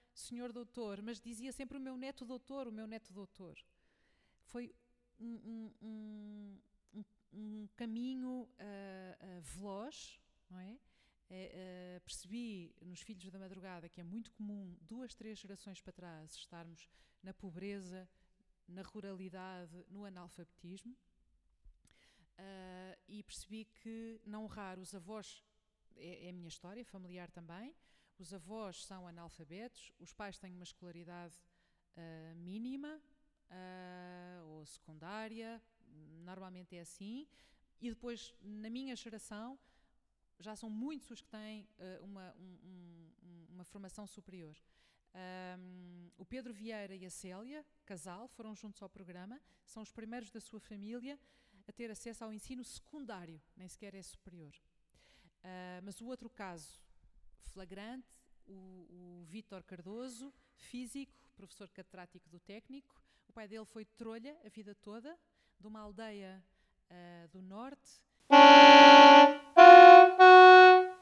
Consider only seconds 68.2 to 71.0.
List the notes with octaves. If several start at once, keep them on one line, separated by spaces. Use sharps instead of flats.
C#4 D4
F4 F#4
F#4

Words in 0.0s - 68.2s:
senhor doutor, mas dizia sempre o meu neto doutor, o meu neto doutor. Foi um, um, um, caminho uh, uh, veloz, não é? Uh, percebi nos Filhos da Madrugada que é muito comum, duas, três gerações para trás, estarmos na pobreza, na ruralidade, no analfabetismo. Uh, e percebi que, não raro, os avós, é, é, a minha história familiar também, os avós são analfabetos, os pais têm uma escolaridade uh, mínima, uh, ou secundária, normalmente é assim, e depois, na minha geração, já são muitos os que têm uh, uma, um, um, uma formação superior. Um, o Pedro Vieira e a Célia, casal, foram juntos ao programa, são os primeiros da sua família a ter acesso ao ensino secundário, nem sequer é superior. Uh, mas o outro caso flagrante, o, o Vítor Cardoso, físico, professor catedrático do técnico, o pai dele foi de Trolha a vida toda, de uma aldeia uh, do norte,